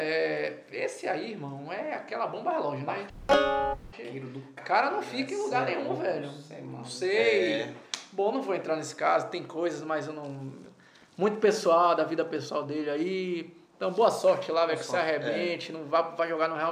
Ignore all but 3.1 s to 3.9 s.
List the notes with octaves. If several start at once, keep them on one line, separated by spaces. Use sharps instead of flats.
C#4 D4 G#4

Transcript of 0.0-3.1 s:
É, esse aí, irmão, é aquela bomba relógio, né?